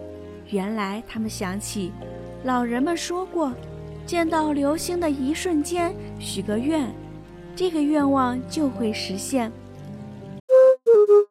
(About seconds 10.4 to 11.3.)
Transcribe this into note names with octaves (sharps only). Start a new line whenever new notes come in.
C5
A#4
G#4
G#4